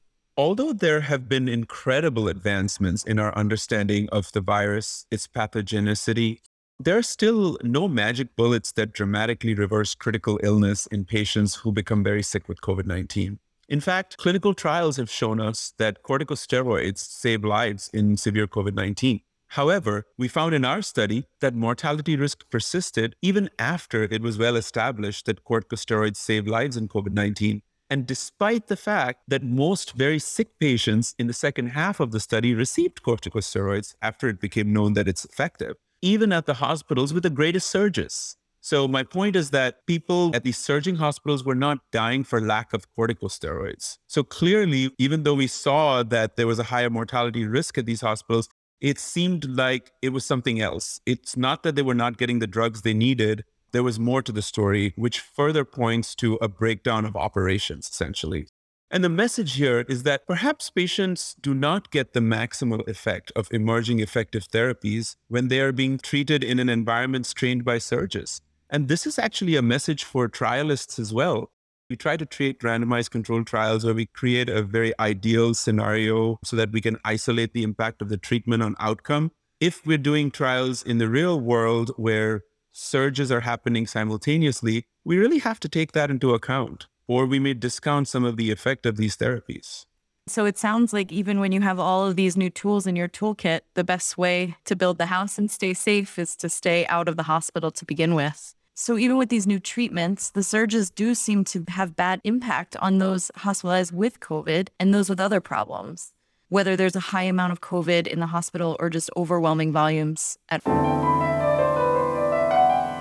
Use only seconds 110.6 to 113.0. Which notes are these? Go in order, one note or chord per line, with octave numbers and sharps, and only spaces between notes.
E2 D3 A3 C4 A5
G5
B5
E5
D5
D5
C5
B4
C5
D5
E5
F#5
G5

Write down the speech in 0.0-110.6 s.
although there have been incredible advancements in our understanding of the virus, its pathogenicity, there are still no magic bullets that dramatically reverse critical illness in patients who become very sick with COVID 19. In fact, clinical trials have shown us that corticosteroids save lives in severe COVID 19. However, we found in our study that mortality risk persisted even after it was well established that corticosteroids save lives in COVID 19. And despite the fact that most very sick patients in the second half of the study received corticosteroids after it became known that it's effective, even at the hospitals with the greatest surges. So, my point is that people at these surging hospitals were not dying for lack of corticosteroids. So, clearly, even though we saw that there was a higher mortality risk at these hospitals, it seemed like it was something else. It's not that they were not getting the drugs they needed, there was more to the story, which further points to a breakdown of operations, essentially. And the message here is that perhaps patients do not get the maximal effect of emerging effective therapies when they are being treated in an environment strained by surges. And this is actually a message for trialists as well. We try to create randomized controlled trials where we create a very ideal scenario so that we can isolate the impact of the treatment on outcome. If we're doing trials in the real world where surges are happening simultaneously, we really have to take that into account, or we may discount some of the effect of these therapies. So it sounds like even when you have all of these new tools in your toolkit, the best way to build the house and stay safe is to stay out of the hospital to begin with. So even with these new treatments, the surges do seem to have bad impact on those hospitalized with COVID and those with other problems, whether there's a high amount of COVID in the hospital or just overwhelming volumes at